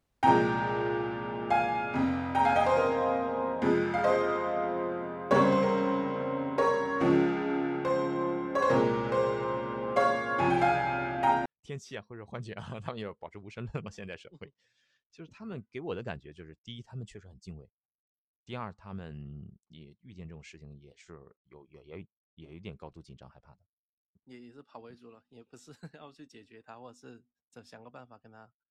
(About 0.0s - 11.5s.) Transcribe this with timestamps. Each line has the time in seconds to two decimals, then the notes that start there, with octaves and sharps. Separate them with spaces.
0.23 C2 A#2 F3 G#3 G5 A#5
1.50 F5 G#5
1.93 F1 F2 C3
2.35 G5 A#5
2.45 F5 G#5
2.56 D#5 G5
2.66 C5
2.77 A#4
3.62 F2 C3 F3 G#3
3.94 F5
4.04 C5 D#5
5.31 C#2 C3 G3 A#4 C#5
5.42 C5
5.52 C5
5.62 A#4
6.58 A#4 C#5
7.00 C#2 C#3 F3 G#3
7.85 C5
8.55 C#5
8.62 C5
8.69 C2 A#2 G#3 A#4
9.12 C5
9.96 C#5 F5
10.38 C2 C3 F3 G#5
10.50 G5
10.62 F5 G#5
11.23 G5 A#5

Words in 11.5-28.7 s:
天气啊，或者幻觉啊？他们也要保持无神论嘛？现在社会，就是他们给我的感觉就是，第一，他们确实很敬畏；第二，他们也遇见这种事情也是有也也也有点高度紧张害怕的，也也是跑为主了，也不是 要去解决它，或者是想想个办法跟他。